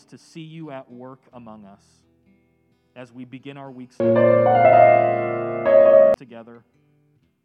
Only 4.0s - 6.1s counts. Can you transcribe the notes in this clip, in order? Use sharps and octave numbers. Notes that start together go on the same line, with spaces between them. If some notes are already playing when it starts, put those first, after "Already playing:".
Already playing: A#2 C#5
C5 D5
F#5
F5
E5
D#5 F5
C#5 D#5
C#5 D#5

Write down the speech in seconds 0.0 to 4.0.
to see you at work among us. As we begin our weeks